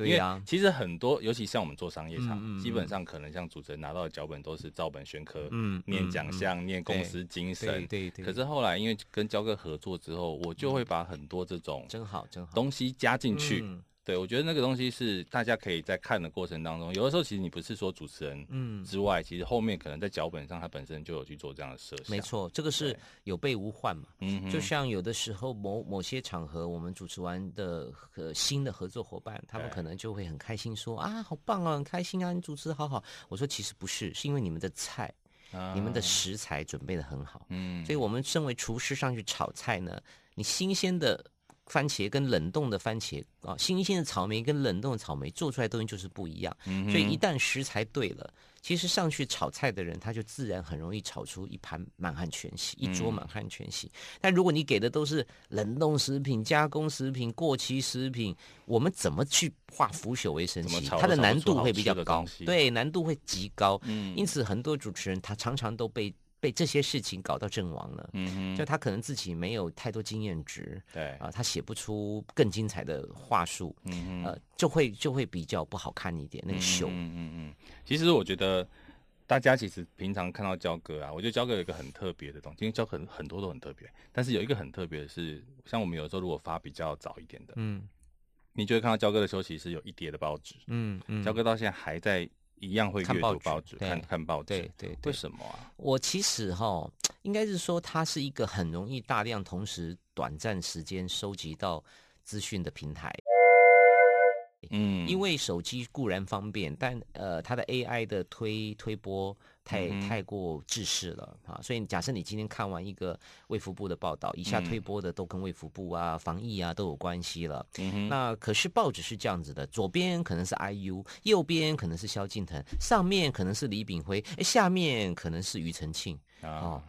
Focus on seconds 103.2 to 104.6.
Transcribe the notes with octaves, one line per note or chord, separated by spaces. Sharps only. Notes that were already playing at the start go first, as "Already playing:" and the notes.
B4 D5 F5